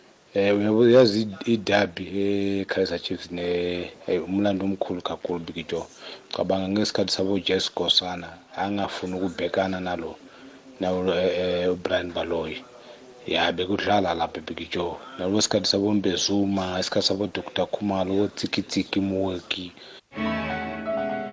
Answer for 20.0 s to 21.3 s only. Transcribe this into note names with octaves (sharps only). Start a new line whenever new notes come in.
E2 D#3 A3 C#4 E4
B5
G#5
F#5
B2 G#3 C#4 E5
F#5
F#5